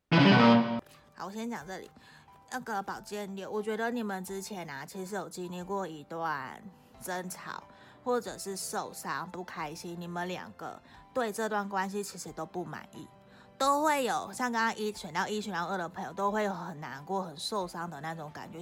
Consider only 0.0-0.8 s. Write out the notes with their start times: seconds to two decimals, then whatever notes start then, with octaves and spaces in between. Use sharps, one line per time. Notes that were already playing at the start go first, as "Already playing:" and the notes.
0.13 E3
0.19 C#3
0.25 G3
0.31 B2
0.38 A#2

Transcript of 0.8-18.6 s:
好，我先讲这里，那个宝剑六，我觉得你们之前啊，其实有经历过一段争吵，或者是受伤、不开心，你们两个对这段关系其实都不满意。都会有像刚刚一选到一选到二的朋友，都会有很难过、很受伤的那种感觉。